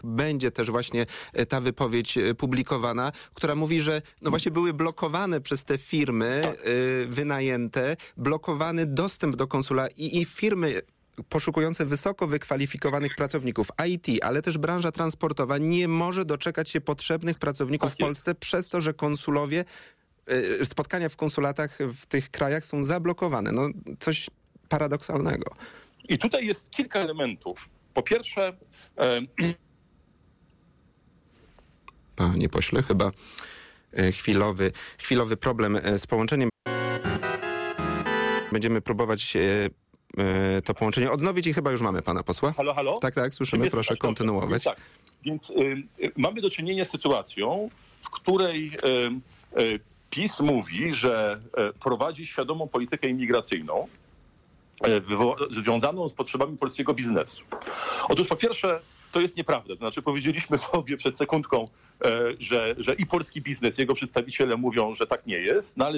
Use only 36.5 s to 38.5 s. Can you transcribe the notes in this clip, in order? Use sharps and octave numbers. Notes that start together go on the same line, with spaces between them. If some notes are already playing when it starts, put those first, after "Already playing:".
A#2 C#4 F#4 C5
E2 G#2 F#3 G3 F6
F#4 G4 B4 D#5 E5
F4 G#4 E5
D#2 F3 G#3 E4 D#6
A3 B3 G4 A4 B4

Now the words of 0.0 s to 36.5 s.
Będzie też właśnie y, ta wypowiedź publikowana, która mówi, że no właśnie były blokowane przez te firmy wynajęte, blokowany dostęp do konsula i, i firmy poszukujące wysoko wykwalifikowanych pracowników IT, ale też branża transportowa nie może doczekać się potrzebnych pracowników w Polsce przez to, że konsulowie y, spotkania w konsulatach w tych krajach są zablokowane. No coś paradoksalnego. I tutaj jest kilka elementów. Po pierwsze, e, Panie pośle, chyba e, chwilowy, chwilowy problem e, z połączeniem.